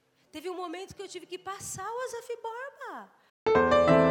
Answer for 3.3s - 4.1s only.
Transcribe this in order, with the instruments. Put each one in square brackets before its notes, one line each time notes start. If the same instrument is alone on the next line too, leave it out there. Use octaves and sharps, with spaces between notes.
[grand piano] A4
[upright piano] E2 [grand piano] C5
[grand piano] D5
[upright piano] E3 C4 A4 [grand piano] E5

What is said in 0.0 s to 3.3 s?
teve um momento que eu tive que passar o Azaf Barba.